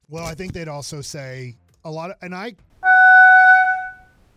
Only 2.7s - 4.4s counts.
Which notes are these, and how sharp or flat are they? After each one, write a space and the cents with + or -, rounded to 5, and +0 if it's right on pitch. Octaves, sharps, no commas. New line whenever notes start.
F#5 +15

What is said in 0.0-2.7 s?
Well, I think they'd also say a lot of, and I